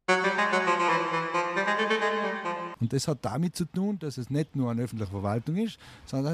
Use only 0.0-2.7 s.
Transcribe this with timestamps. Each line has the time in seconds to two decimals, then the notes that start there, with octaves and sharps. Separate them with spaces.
0.08 F#3
0.24 G3
0.38 G#3
0.52 F#3
0.67 F3
0.79 F3
0.89 E3
1.12 E3
1.34 F3
1.56 G3
1.67 G#3
1.78 A3
1.90 A3
2.01 G#3
2.23 G3
2.44 F3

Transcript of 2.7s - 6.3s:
Und das hat damit zu tun, dass es nicht nur eine öffentliche Verwaltung ist, sondern